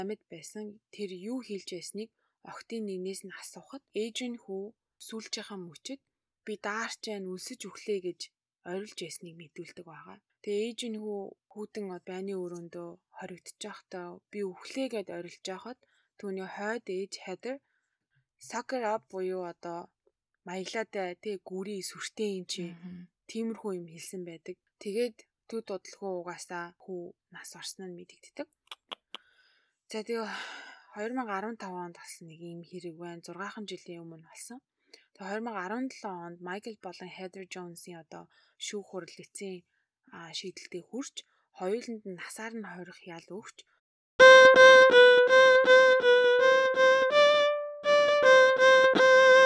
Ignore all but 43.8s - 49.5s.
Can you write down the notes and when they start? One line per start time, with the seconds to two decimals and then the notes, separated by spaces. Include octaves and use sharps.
44.20 C5
44.57 C5
44.93 B4
45.30 C5
45.67 C5
46.02 B4
46.40 C5
46.77 C5
47.13 D5
47.86 D5
48.23 C5
48.59 C5
48.96 C5